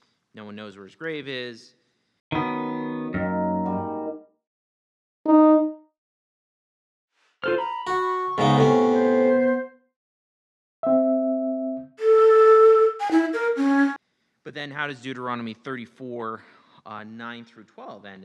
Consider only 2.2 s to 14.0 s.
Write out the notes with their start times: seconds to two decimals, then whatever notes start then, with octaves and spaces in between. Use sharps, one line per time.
2.32 F#2 D#3 B3 C#5
3.14 F#2 D#3 A#3
3.65 G#2 G3 F#4
5.26 D#4
7.44 F4 A4 C5 F6
7.58 A#5 B5
7.87 F#4 C#6
8.38 G#2 C#3 B3 D#4
8.57 A2 C3 C#4
8.93 C5
10.83 C4 E5
11.99 A4
13.00 G#5
13.11 E4
13.34 A#4
13.57 C#4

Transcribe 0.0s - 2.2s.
no one knows where his grave is.